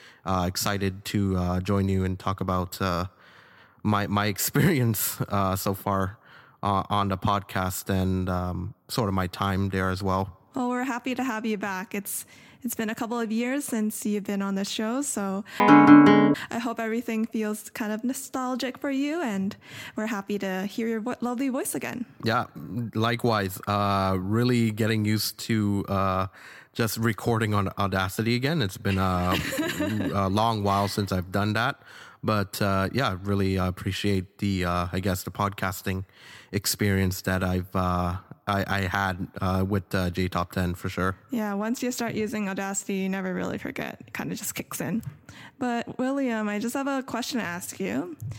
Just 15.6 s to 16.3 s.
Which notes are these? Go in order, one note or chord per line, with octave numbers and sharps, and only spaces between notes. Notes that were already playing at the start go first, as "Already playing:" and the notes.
Already playing: G#3 B3
D3 C#4
D3
G#3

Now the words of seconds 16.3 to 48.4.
I hope everything feels kind of nostalgic for you, and we're happy to hear your vo- lovely voice again. Yeah, likewise. Uh, really getting used to uh, just recording on Audacity again. It's been a, a long while since I've done that, but uh, yeah, really appreciate the uh, I guess the podcasting experience that I've uh, I, I had uh, with uh, J Top Ten for sure. Yeah, once you start using Audacity, you never really forget. It kind of just kicks in. But William, I just have a question to ask you.